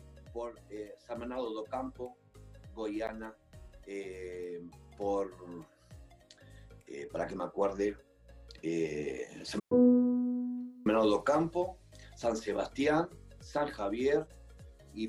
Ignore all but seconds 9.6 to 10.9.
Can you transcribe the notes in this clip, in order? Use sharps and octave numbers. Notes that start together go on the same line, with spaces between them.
B3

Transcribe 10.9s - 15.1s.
Bernardo do Campo, San Sebastián, San Javier, y